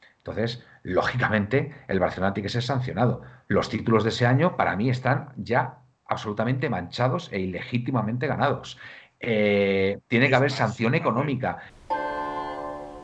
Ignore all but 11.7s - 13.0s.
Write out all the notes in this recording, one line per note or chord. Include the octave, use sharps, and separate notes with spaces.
D2 D4 C5 A5